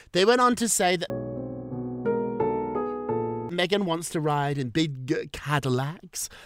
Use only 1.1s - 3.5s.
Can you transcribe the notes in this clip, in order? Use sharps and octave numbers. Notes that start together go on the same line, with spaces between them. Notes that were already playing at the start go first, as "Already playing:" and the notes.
Already playing: B1 B2 G#3 C#5
C4
B2
G#3 A#4
B1 A4
B3 G#4
A#2 A4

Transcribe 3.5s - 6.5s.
Meghan wants to ride in big Cadillacs